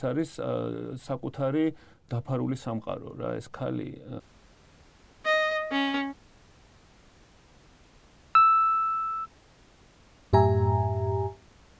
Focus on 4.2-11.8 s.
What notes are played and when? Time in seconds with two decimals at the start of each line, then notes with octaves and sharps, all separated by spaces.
5.25 D#5
5.71 C#4
8.35 E6
10.33 F#2 A2 G4 E5 G#5 A#5